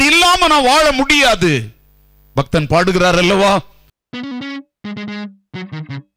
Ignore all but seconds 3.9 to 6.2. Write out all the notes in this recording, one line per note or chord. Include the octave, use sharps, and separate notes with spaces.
B3
C#4
B3
C#4
G#3
G#3
G#3
F#3
D#3
C#3